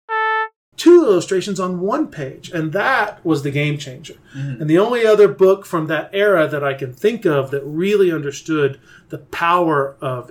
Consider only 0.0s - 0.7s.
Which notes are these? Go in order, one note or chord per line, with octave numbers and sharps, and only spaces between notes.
A4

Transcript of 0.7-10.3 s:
two illustrations on one page and that was the game changer and the only other book from that era that i can think of that really understood the power of